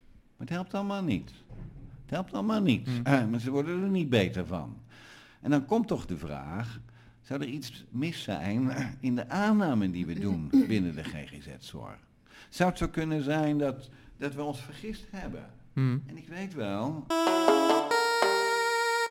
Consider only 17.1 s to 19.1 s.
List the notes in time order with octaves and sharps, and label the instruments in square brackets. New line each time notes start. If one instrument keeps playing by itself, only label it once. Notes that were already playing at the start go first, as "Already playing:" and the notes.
Already playing: [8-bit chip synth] E4
[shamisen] F#3
C#3
D3
[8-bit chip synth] A#4
[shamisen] G3